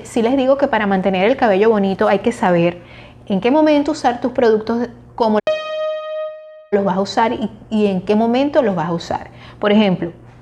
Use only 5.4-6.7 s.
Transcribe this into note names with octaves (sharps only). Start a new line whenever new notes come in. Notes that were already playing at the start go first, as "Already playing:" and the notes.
D#5